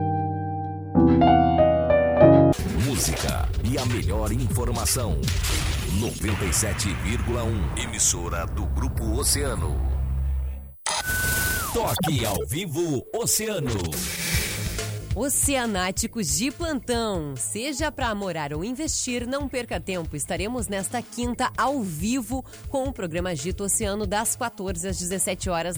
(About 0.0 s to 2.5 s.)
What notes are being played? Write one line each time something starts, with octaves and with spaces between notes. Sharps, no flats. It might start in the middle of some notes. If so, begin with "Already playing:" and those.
Already playing: G2 D#3 G5
E2 C3 E3
F5
F#5
D#5
D5
D5
F#2 C#3 E3 D#5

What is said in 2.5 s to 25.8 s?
música e a melhor informação. 97,1. Emissora do Grupo Oceano. Toque ao vivo Oceano. Oceanáticos de plantão. Seja para morar ou investir, não perca tempo. Estaremos nesta quinta ao vivo com o programa Agito Oceano das 14 às 17 horas